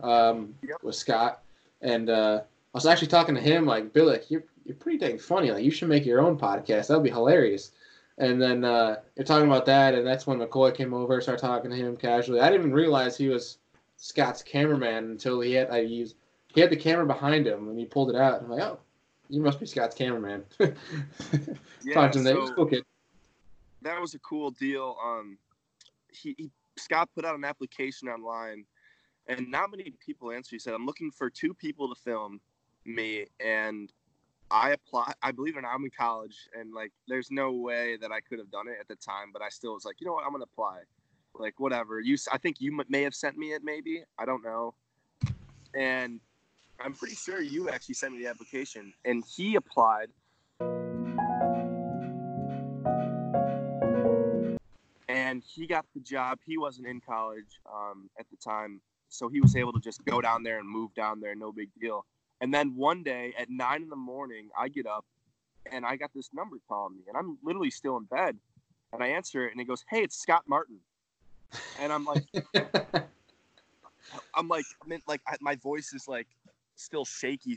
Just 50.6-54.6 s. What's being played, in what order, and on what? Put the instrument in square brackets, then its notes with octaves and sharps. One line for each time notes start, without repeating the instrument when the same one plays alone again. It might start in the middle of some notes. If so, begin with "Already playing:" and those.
Already playing: [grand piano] A#2 F3 A#3 B4 D#5
A#2 F3 B3
G#5
F#5
A#2 F3 B3 C#5 F5
C#3 F#3 B3
C#3 G#3 B3
C#3 F3 A#3 D#5 F#5
C#3 G#3 B3 C#5 F5
A#2 G#3 B3 C#5
B4
A#4 C#5
A#2 F3 G#3